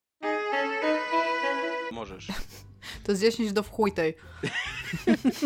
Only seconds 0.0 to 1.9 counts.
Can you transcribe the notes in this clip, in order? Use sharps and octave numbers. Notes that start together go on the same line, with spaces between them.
D#4 G#4
C#4 A4
D#4 B4
E4
C#4
E4